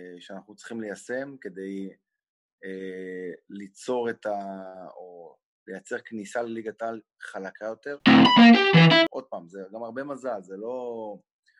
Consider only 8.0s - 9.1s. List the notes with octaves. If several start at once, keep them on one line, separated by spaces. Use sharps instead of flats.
A2 C4
B5
A#3 A#4
G4
E3 B4
E4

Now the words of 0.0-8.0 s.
שאנחנו צריכים ליישם כדי uh, ליצור את ה... או לייצר כניסה לליגת העל חלקה יותר.